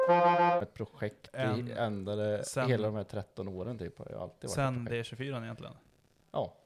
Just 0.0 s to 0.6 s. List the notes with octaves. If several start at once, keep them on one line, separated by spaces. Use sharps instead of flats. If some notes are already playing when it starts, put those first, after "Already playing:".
Already playing: C5
F3
F3
F3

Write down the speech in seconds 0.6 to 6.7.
ett projekt En- i ända sen- hela de här 13 åren typ. Har ju alltid varit sen ett projekt. D24 egentligen? Ja,